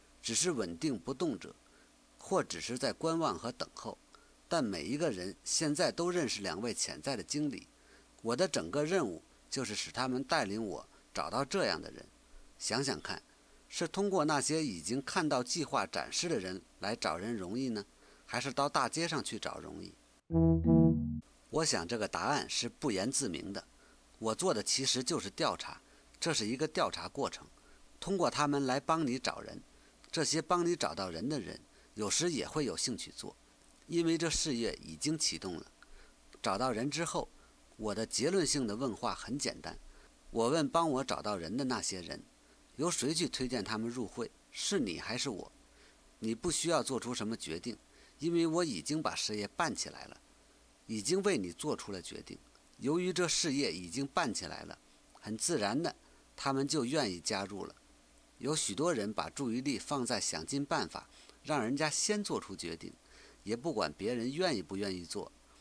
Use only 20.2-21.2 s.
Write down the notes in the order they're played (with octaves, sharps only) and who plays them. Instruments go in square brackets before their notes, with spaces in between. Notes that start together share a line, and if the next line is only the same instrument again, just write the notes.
[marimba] E2 [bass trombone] E3
[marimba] D3 G3 A#3 [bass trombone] E3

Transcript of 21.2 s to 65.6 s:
我想这个答案是不言自明的。我做的其实就是调查，这是一个调查过程。通过他们来帮你找人，这些帮你找到人的人，有时也会有兴趣做，因为这事业已经启动了。找到人之后，我的结论性的问话很简单：我问帮我找到人的那些人，由谁去推荐他们入会？是你还是我？你不需要做出什么决定。因为我已经把事业办起来了，已经为你做出了决定。由于这事业已经办起来了，很自然的，他们就愿意加入了。有许多人把注意力放在想尽办法让人家先做出决定，也不管别人愿意不愿意做，